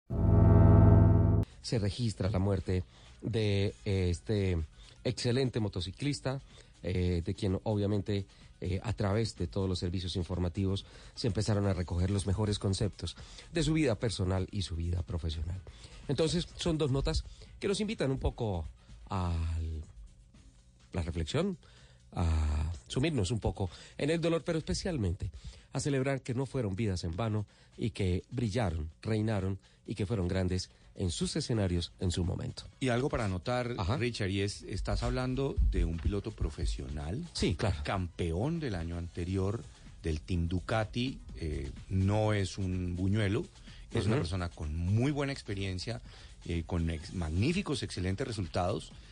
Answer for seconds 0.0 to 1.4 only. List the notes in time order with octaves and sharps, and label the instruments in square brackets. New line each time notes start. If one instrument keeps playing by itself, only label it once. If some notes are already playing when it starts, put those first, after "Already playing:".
[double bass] G#1 E2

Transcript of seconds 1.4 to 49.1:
se registra la muerte de eh, este excelente motociclista, eh, de quien obviamente a través de todos los servicios informativos se empezaron a recoger los mejores conceptos de su vida personal y su vida profesional. Entonces son dos notas que nos invitan un poco a la reflexión, a sumirnos un poco en el dolor, pero especialmente a celebrar que no fueron vidas en vano y que brillaron, reinaron y que fueron grandes en sus escenarios en su momento. Y algo para anotar, Richard, y es, estás hablando de un piloto profesional. Sí, claro. Campeón del año anterior del Team Ducati, eh, no es un buñuelo, es una persona con muy buena experiencia, eh, con ex- magníficos, excelentes resultados